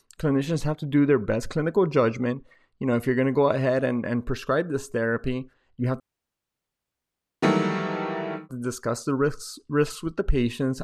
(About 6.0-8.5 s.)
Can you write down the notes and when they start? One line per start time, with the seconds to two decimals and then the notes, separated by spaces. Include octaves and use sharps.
7.42 D#3 E3 F#3 G3 A3 A#3